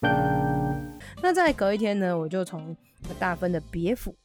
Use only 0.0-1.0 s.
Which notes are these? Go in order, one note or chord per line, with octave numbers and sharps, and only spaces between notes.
A#1 C#3 A#3 D4 G5 G6